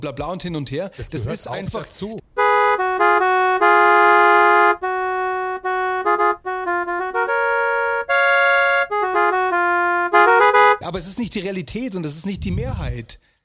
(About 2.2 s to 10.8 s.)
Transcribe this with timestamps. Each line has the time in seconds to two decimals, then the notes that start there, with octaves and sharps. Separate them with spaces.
2.38 G#4 B4
2.79 F#4
2.99 F4 G#4
3.20 F#4
3.61 F4 G#4
4.83 F#4
5.64 F#4
6.05 F4 G#4
6.18 F4 G#4
6.46 F#4
6.66 F4
6.87 F4
7.00 F#4
7.14 F#4 A#4
7.27 A#4 C#5
8.09 C#5 F5
8.91 G#4
9.02 F#4
9.14 F4 G#4
9.32 F#4
9.51 F4
10.13 F4 G#4
10.26 F#4 A#4
10.39 G#4 B4
10.53 G#4 B4